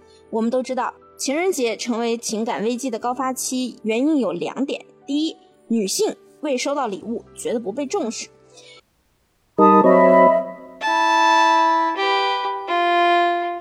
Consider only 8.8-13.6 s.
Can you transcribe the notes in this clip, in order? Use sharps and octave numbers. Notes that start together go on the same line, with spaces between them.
G3 D#4 A#4 A5 B5 D#6
F#3 C4 C#5 D#5 E5 B5
E4 A5
G4 B4
F4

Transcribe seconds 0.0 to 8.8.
我们都知道，情人节成为情感危机的高发期，原因有两点：第一，女性未收到礼物，觉得不被重视。